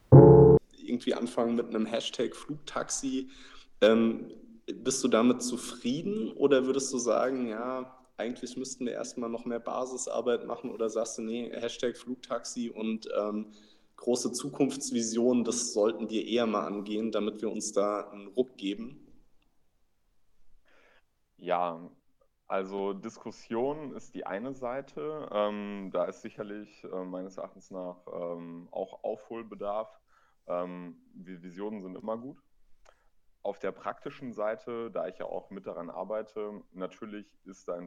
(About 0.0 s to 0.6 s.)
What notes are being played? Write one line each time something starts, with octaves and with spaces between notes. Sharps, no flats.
D2 C#3 F3 A3 C#4